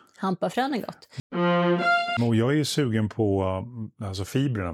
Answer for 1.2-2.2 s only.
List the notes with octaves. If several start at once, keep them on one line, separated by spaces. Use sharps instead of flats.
F3
F5